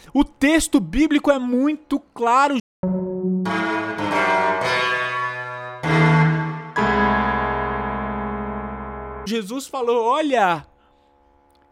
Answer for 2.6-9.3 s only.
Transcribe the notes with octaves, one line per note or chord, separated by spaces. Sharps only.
F#3
G#2
G2
F#2 G3
B2 B3
D#2 D3
C2 G#3 A3 B5 G#6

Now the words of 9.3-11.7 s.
Jesus falou: olha,